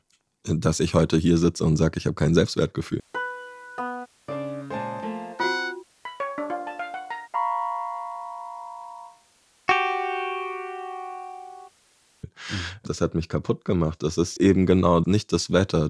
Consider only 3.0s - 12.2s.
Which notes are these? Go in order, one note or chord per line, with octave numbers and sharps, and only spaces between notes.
B4
B3
C#3 D4 C5 D5
A#2 C#3 G#3 C5 G#5 A5
F3 A3 A#3
C4 F4 F#4 F#5
B5
C#5
D4
F4
A5
F5
F#5
A#5
F5 A#5 B5 C#6
F#4 G4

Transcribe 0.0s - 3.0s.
dass ich heute hier sitze und sage, ich habe kein Selbstwertgefühl.